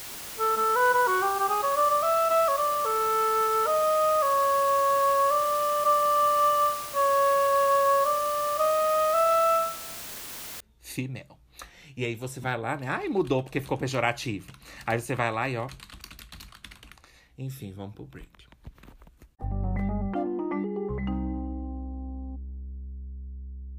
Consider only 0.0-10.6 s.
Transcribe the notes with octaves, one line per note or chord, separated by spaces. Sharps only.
A4
A4
B4
B4
F#4
G4
G4
G#4
C#5
D5
D5
E5
E5
C#5
D5
A4
D#5
C#5
D5
D5
C#5
D5
D#5
E5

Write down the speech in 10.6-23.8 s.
female. E aí você vai lá, né? Ai, mudou porque ficou pejorativo. Aí você vai lá e ó. Enfim, vamos pro break.